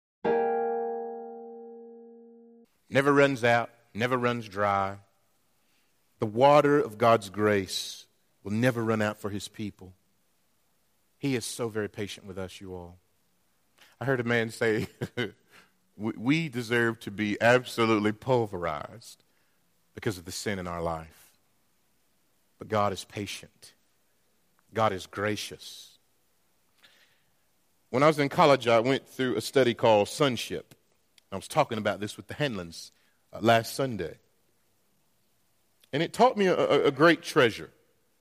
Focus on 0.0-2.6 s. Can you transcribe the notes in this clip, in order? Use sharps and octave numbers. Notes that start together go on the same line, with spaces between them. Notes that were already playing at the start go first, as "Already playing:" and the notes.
A#3 G4 G#4 D#5